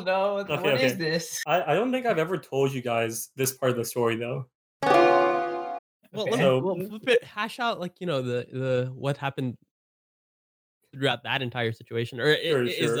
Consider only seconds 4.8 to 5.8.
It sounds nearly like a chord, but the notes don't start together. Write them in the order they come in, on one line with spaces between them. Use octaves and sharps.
C#4 B3 G4 F4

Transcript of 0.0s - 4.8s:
No. What, Okay, what is okay. this? I, I don't think I've ever told you guys this part of the story though.